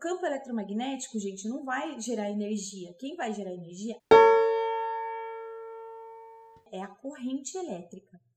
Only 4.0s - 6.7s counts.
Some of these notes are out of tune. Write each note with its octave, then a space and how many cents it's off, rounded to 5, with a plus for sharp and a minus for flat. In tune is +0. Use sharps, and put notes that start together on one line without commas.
A4 +45 C#5 +0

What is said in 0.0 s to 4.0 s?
campo eletromagnético, gente, não vai gerar energia. Quem vai gerar energia